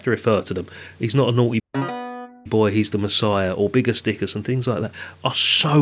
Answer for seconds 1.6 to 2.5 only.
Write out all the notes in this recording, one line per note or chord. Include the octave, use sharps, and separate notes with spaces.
C#3
F3
B3